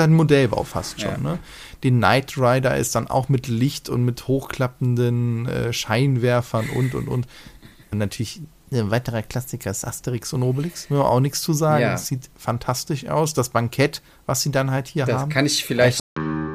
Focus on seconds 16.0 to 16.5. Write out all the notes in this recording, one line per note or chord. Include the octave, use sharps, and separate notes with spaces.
D#2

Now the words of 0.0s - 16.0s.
ja ein Modellbau fast schon. Ja. Ne? Den Knight Rider ist dann auch mit Licht und mit hochklappenden äh, Scheinwerfern und und und. Und natürlich ein weiterer Klassiker ist Asterix und Obelix. Nur auch nichts zu sagen. Ja. Das sieht fantastisch aus. Das Bankett, was sie dann halt hier das haben. Das kann ich vielleicht